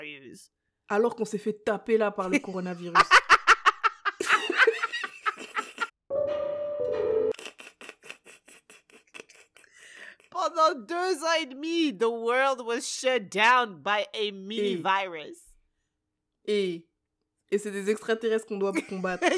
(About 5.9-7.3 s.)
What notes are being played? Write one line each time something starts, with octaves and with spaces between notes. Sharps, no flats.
C#5
D5
B4
A4
G#4
A4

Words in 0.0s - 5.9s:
sérieuses. Alors qu'on s'est fait taper là par le coronavirus.